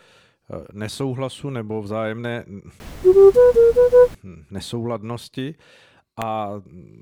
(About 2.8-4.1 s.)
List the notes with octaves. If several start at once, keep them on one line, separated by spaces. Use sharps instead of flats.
F#4
G4
B4
A#4
B4
B4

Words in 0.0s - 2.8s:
eh, nesouhlasu nebo vzájemné